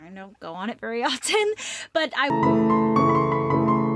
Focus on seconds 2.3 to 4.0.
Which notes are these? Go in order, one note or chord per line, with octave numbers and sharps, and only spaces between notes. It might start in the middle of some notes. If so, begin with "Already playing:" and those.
Already playing: C#3 E3 A3 A5 A#5
C#3 E3 A3 B5
C6
C#3 E3 A3 C#6
B5
C6
B5
C#3 E3 A3 B5
C6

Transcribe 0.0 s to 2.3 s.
I don't go on it very often, but I